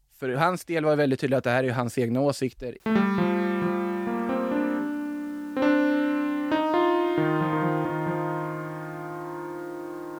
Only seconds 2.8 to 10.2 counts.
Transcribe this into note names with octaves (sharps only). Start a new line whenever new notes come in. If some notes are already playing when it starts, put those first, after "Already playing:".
A3
G3
F3
F3
A#3
C4
D4
C4
D4
D#4
F4
D#3
F3
D#3
F3
D#3
F3